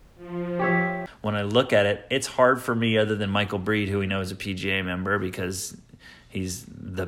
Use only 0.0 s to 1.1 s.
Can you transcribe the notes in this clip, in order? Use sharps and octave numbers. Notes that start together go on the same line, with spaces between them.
F3
G4 C#5 E5